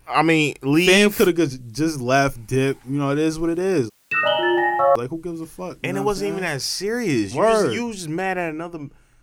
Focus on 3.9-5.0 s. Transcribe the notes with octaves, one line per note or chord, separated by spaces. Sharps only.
D#6 E6 F#6 A#6 E7
D5 D#5 G#5 A#5 F#7 G7
F4 A6
G5 G#5 A#6
C#5 F5 C#6 E6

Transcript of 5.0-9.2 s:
Like who gives a fuck? And it wasn't even that serious. You, just, you just mad at another